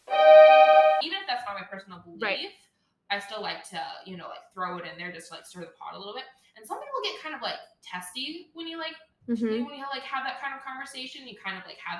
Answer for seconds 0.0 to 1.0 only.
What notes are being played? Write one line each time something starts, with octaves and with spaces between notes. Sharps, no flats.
D#5 G5